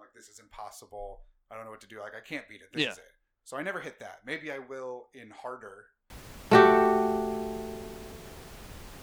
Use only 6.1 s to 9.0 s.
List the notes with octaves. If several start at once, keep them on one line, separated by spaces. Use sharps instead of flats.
A3 F#4 G4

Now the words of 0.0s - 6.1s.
Like this is impossible. I don't know what to do. Like I can't beat it. This Yeah. is it. So I never hit that. Maybe I will in harder,